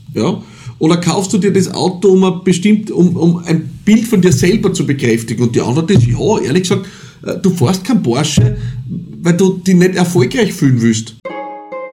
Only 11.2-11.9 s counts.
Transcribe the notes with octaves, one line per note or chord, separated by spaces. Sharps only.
C5
D#4 G#4 C#5
C5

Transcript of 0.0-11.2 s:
Ja? Oder kaufst du dir das Auto, um ein, bestimmt, um, um ein Bild von dir selber zu bekräftigen? Und die Antwort ist, ja, ehrlich gesagt, äh, du fährst kein Porsche, weil du dich nicht erfolgreich fühlen willst.